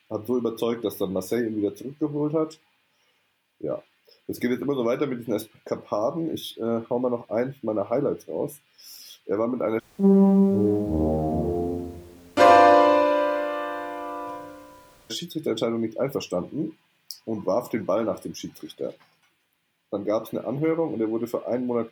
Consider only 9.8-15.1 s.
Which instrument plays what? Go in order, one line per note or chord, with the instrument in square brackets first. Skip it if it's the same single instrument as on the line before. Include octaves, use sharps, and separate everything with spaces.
[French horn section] G3
G#2
D#2
F2
[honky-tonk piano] D4 F4 B4 C5 D5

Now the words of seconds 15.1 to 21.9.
Schiedsrichterentscheidung nicht einverstanden und warf den Ball nach dem Schiedsrichter. Dann gab es eine Anhörung und er wurde für einen Monat